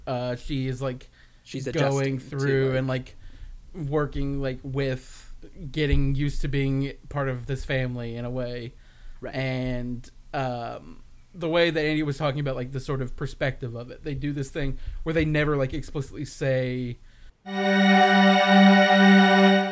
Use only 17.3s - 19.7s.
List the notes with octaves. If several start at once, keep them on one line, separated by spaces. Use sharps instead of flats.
G3 F#5 A#6